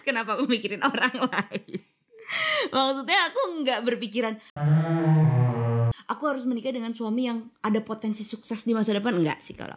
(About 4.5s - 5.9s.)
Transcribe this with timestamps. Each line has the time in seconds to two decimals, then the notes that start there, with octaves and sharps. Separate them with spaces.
4.56 D3
4.66 D#3
4.75 E3
4.99 D#3
5.23 B2
5.48 A#2